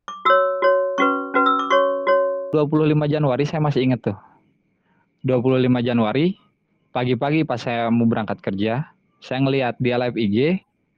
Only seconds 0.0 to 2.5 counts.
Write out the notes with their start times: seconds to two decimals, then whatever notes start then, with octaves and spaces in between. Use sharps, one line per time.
0.08 D6
0.25 F#4 C#5 E6
0.62 F#4 C#5
0.98 C#4 F#4 B4 C#6
1.34 C#4 F#4 B4
1.46 E6
1.59 D6
1.70 F#4 C#5 C#6
2.07 F#4 C#5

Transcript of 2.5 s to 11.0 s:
25 Januari saya masih inget tuh 25 Januari pagi-pagi pas saya mau berangkat kerja saya ngelihat dia live IG